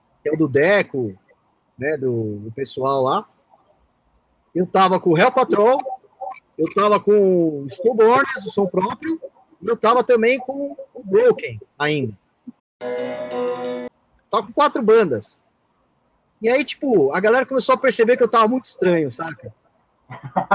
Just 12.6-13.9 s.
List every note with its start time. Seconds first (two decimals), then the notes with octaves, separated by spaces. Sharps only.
12.81 G#3 B3
12.98 C#4
13.06 F2
13.14 B3
13.31 F3 B3
13.48 B3
13.55 F2
13.64 B3